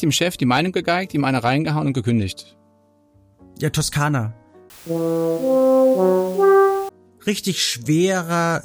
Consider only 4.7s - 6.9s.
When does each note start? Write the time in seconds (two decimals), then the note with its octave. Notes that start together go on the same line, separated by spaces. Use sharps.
4.87 E3
5.39 C4
5.95 F#3
6.36 G4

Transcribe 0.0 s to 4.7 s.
dem Chef die Meinung gegeigt, ihm eine reingehauen und gekündigt. Ja, Toskana.